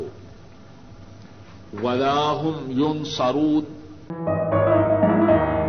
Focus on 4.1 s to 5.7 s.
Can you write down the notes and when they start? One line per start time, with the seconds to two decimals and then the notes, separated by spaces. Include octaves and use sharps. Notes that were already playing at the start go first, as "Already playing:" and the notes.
Already playing: E3
4.27 G#1 D#5
4.52 G#1 C#5
4.67 E4
4.71 D#4
4.77 G#1
4.90 D#4
5.03 G#2
5.09 E4
5.21 E4
5.28 D#2 D#4
5.53 D#3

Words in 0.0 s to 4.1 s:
کو۔ ولاحم یون سارود